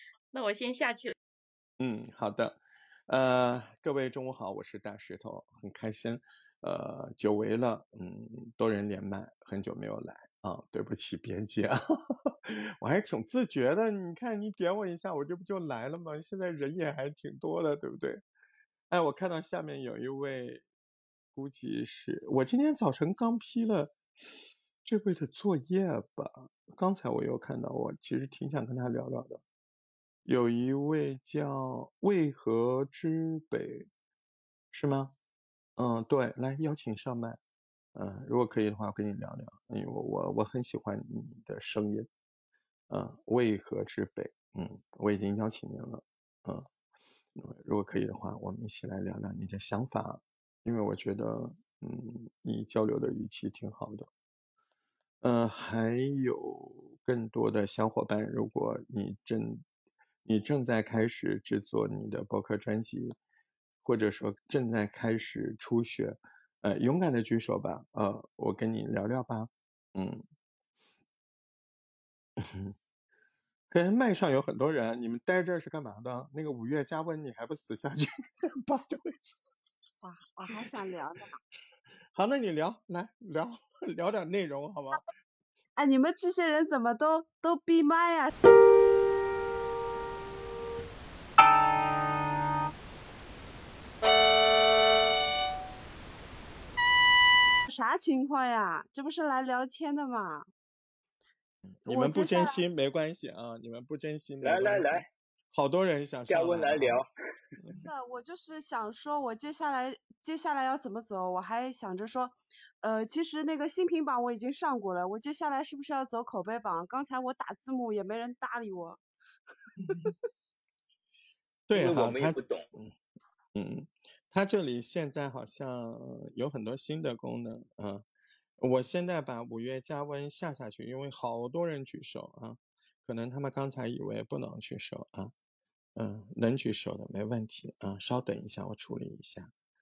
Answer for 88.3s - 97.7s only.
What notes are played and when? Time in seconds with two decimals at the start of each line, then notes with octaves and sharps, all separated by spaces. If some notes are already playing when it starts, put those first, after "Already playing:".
88.44 G4 A#4
91.38 D3 D#4 G5 A5 E6
94.03 A3 D5 F#5
96.78 B5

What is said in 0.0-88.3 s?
那我先下去了。嗯，好的。呃，各位中午好，我是大石头，很开心。呃，久违了，嗯，多人连麦，很久没有来啊，对不起编辑啊，我还挺自觉的。你看，你点我一下，我这不就来了吗？现在人也还挺多的，对不对？哎，我看到下面有一位，估计是我今天早晨刚批了。这位的作业吧，刚才我又看到，我其实挺想跟他聊聊的。有一位叫渭河之北，是吗？嗯，对，来邀请上麦。嗯，如果可以的话，我跟你聊聊，因为我我我很喜欢你的声音。嗯，渭河之北，嗯，我已经邀请您了。嗯，如果可以的话，我们一起来聊聊你的想法，因为我觉得，嗯，你交流的语气挺好的。呃，还有更多的小伙伴，如果你正你正在开始制作你的播客专辑，或者说正在开始初学，呃，勇敢的举手吧，呃，我跟你聊聊吧，嗯，跟麦上有很多人，你们待这是干嘛的？那个五月加温，你还不死下去？八着我我还想聊呢。好，那你聊，来聊聊点内容好吗？哎，你们这些人怎么都都闭麦呀？